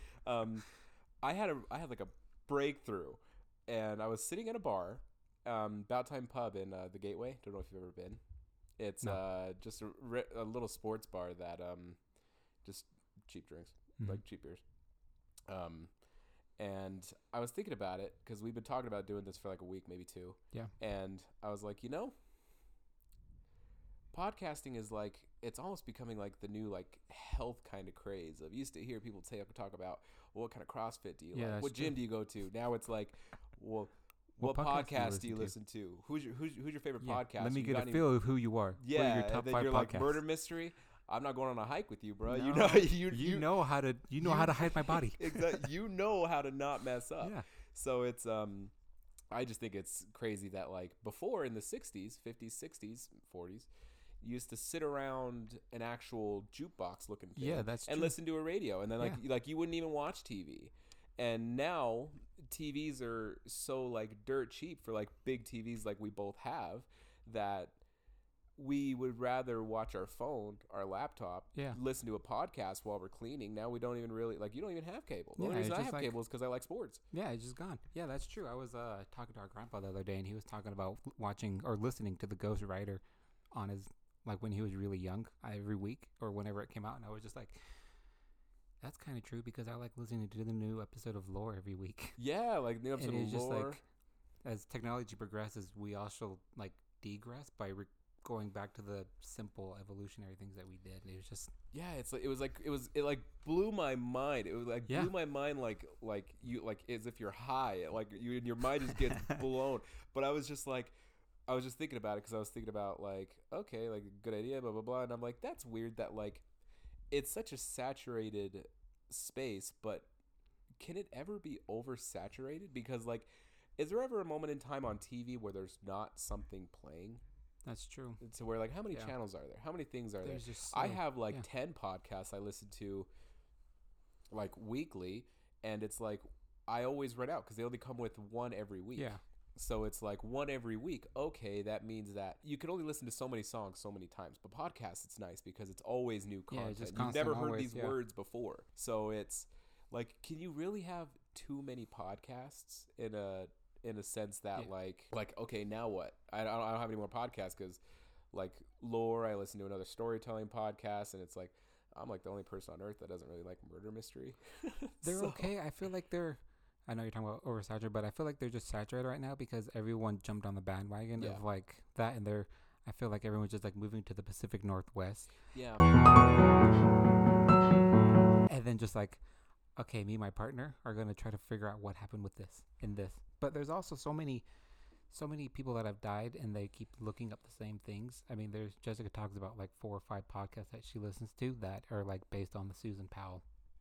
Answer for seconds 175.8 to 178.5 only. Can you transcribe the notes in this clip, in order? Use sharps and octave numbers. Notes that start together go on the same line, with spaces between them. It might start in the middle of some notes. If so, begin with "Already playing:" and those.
Already playing: E2 C#6
B2
D#6
B2 C#6
F#3
A2
F#3
F#3
F#3
F#3 E6
F#3
A2
F#3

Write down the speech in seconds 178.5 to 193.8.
and then just like, okay, me and my partner are gonna try to figure out what happened with this and this. But there's also so many, so many people that have died, and they keep looking up the same things. I mean, there's Jessica talks about like four or five podcasts that she listens to that are like based on the Susan Powell